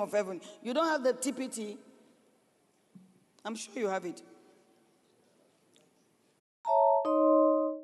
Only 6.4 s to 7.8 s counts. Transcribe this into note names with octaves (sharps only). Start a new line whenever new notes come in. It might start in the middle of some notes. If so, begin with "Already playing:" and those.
C#5 E5 A5 A#5
D#4 C#5 D#5 C6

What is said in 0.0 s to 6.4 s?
of heaven. You don't have the TPT? I'm sure you have it.